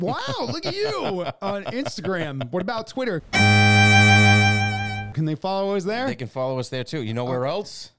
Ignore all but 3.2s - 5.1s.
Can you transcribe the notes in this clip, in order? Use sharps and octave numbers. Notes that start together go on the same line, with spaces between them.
G#2 G5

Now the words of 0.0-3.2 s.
Wow, look at you on Instagram. What about Twitter?